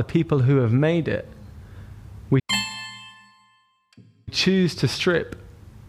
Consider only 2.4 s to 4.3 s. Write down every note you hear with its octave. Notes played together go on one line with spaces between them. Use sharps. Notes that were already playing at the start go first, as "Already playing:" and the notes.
A5 C6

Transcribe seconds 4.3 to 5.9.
choose to strip